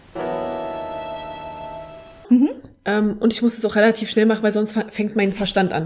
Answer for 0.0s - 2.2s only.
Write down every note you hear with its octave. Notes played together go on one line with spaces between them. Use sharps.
D#2 E3 F#3 B3 D4 D#4 A#4 E5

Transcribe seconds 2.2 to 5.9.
Mhm. Ähm, und ich muss es auch relativ schnell machen, weil sonst fängt mein Verstand an.